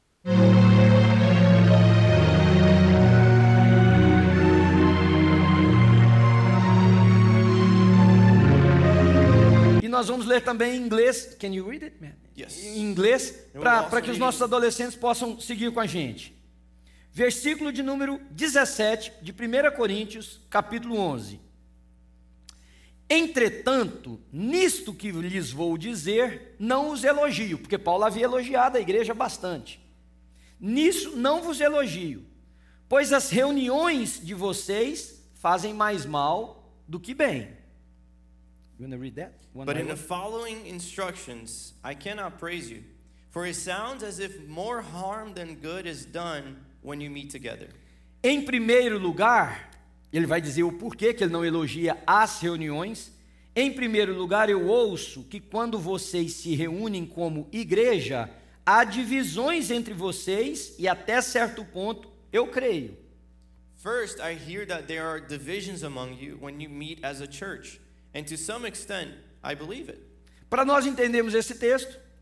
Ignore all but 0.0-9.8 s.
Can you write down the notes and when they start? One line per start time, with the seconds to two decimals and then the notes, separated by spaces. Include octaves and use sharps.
0.24 A2 F#3 C5
1.13 A2 F3 C#5
1.58 D#5
2.04 F2 D#3 F#3
2.93 A#2 F#3 F#5
3.83 F2 D#3 F#3
4.28 A5
4.72 F2 D#3 F#3 C6
5.17 C6
5.63 A#2 F#3
6.08 C6
6.52 A2 F#3 A#5
6.98 C#6
7.42 A2 F#3 C6
7.87 A5
8.32 F2 C#3 F3
8.77 D#5
9.21 A2 F3 C5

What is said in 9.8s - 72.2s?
e nós vamos ler também em inglês. Can you read it, man? Yes. Em inglês, para que os nossos adolescentes possam seguir com a gente. Versículo de número 17 de 1 Coríntios, capítulo 11. Entretanto, nisto que lhes vou dizer, não os elogio, porque Paulo havia elogiado a igreja bastante. Nisso não vos elogio, pois as reuniões de vocês fazem mais mal do que bem. You read that? One But in the following instructions, I cannot praise you, For it sounds as if more harm than good is done when you meet together. Em primeiro lugar, ele vai dizer o porquê que ele não elogia as reuniões. Em primeiro lugar, eu ouço que quando vocês se reúnem como igreja, há divisões entre vocês e até certo ponto eu creio. First, I hear that there are divisions among you when you meet as a church, and to some extent, I believe it. Para nós entendermos esse texto,